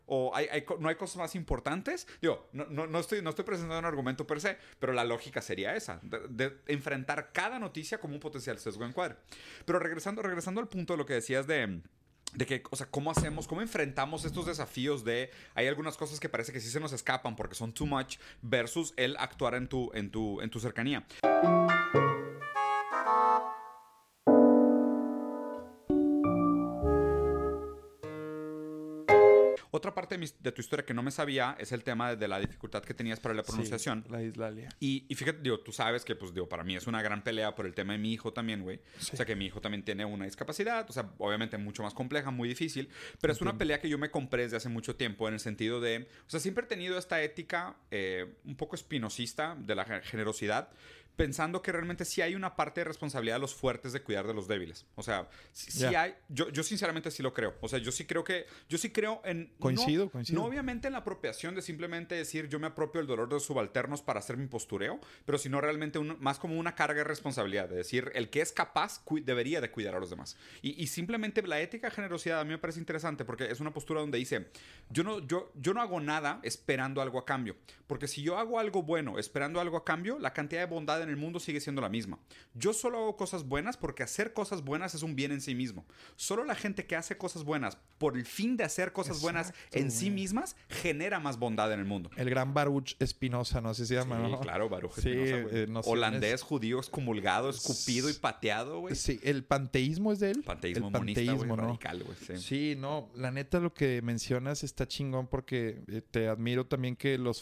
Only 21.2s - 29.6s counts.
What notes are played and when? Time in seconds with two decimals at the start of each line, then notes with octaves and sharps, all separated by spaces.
21.23 D#4 G4 C#5 E5 F#5 G5
21.42 F3 E5 C#6
21.68 D6 F6 A6 C7
21.93 C#3 A#4 C#6
22.41 D5
22.55 G#4 C#5 G#5
22.92 C4 D#4 E4 A#4
23.05 A3 B3 A4
24.27 B3 C#4 D4 A4 D#5 F5
25.90 D4 F#4
26.24 A#1 D6
26.82 D2 G#4
28.03 D#3
29.09 C4 G#4 C#5 D#5 C7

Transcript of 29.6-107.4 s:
Otra parte de, tu historia que no me sabía es el tema de la dificultad que tenías para la pronunciación. la islalia. Y, y, fíjate, digo, tú sabes que, pues, digo, para mí es una gran pelea por el tema de mi hijo también, güey. O sea, que mi hijo también tiene una discapacidad, o sea, obviamente mucho más compleja, muy difícil, pero es una pelea que yo me compré desde hace mucho tiempo en el sentido de, o sea, siempre he tenido esta ética eh, un poco espinosista de la generosidad tá? Pensando que realmente sí hay una parte de responsabilidad de los fuertes de cuidar de los débiles. O sea, sí, hay, yo, yo sinceramente sí lo creo. O sea, yo sí creo que, yo sí creo en... Coincido, no, coincido. No obviamente en la apropiación de simplemente decir yo me apropio el dolor de los subalternos para hacer mi postureo, pero sino realmente más como una carga de responsabilidad, de decir el que es capaz debería de cuidar a los demás. Y, simplemente la ética de generosidad a mí me parece interesante porque es una postura donde dice, yo no, yo, yo no hago nada esperando algo a cambio, porque si yo hago algo bueno esperando algo a cambio, la cantidad de bondad en el mundo sigue siendo la misma. Yo solo hago cosas buenas porque hacer cosas buenas es un bien en sí mismo. Solo la gente que hace cosas buenas por el fin de hacer cosas buenas en sí mismas genera más bondad en el mundo. El gran Baruch Espinosa, no sé si se llama. Sí, claro, Baruch Espinosa. Eh, Holandés, judío, excomulgado, escupido y pateado, güey. Sí, el panteísmo es de él. Panteísmo el panteísmo, ¿no? radical, güey. Sí. no, la neta lo que mencionas está chingón porque eh, te admiro también que los